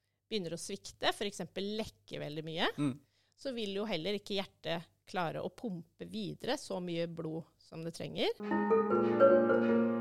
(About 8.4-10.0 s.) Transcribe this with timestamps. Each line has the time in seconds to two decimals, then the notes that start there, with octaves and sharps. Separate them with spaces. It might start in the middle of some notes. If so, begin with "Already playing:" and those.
Already playing: G#3
8.51 G#3 E4
8.70 G#3 A4
8.90 A#2 B4
9.11 D4
9.20 B4 C#5
9.30 A#2
9.49 A#3 C5
9.69 A#3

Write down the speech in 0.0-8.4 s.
begynner å svikte, f.eks. lekke veldig mye, Mm. så vil jo heller ikke hjertet klare å pumpe videre så mye blod som det trenger.